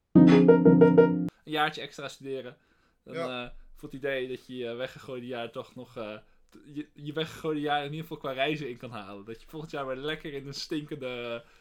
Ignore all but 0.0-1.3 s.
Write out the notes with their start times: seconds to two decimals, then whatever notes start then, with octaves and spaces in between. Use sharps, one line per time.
0.15 D3 F3 C4 D#4
0.32 G#4
0.48 A#4
0.65 D3 F3 C4 A#4
0.81 A#4
0.98 A#4